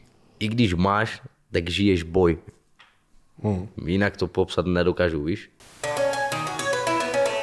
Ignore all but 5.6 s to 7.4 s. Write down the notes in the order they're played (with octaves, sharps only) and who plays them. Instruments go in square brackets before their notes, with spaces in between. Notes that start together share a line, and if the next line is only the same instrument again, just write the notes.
[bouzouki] D3
C#4
G#5
D#3
F#4
C#5
B4
E4
B3
C#4
A3